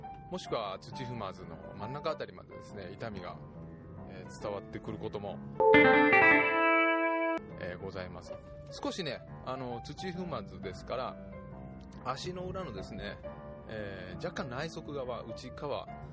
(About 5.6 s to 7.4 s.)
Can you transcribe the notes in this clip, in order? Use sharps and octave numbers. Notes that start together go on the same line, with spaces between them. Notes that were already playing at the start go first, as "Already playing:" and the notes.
Already playing: A4 C5 A5
D4
C4
D4
G4
E4
D4
E4